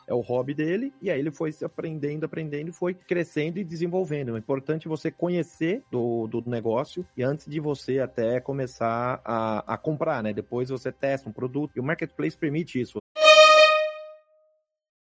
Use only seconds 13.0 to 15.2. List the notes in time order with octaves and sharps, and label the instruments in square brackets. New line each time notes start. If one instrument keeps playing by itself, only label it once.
[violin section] D#5